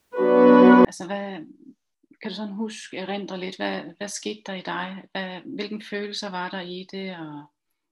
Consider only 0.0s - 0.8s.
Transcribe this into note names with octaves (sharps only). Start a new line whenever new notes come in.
F#3 B3 D4 F#4 B4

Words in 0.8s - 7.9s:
Altså, hvad, kan du sådan huske, erindre lidt, hvad, hvad skete der i dig? Hvad, hvilken følelser var der i det, og